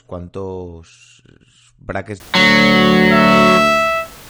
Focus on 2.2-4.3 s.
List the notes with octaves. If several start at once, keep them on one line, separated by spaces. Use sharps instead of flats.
D2 F#3
E5